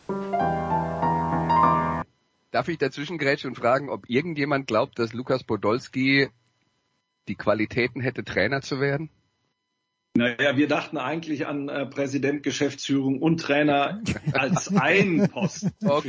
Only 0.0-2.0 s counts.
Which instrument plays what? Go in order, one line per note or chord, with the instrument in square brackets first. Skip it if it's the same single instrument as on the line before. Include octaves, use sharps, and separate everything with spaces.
[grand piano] G3
F5
E2 G5
E3 A5
E2 A#5
E2
A#5
C6
E2 D6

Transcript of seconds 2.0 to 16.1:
Ich, darf ich dazwischen grätschen und fragen, ob irgendjemand glaubt, dass Lukas Podolski die Qualitäten hätte, Trainer zu werden? Naja, wir dachten eigentlich an äh, Präsident, Geschäftsführung und Trainer als einen Posten okay.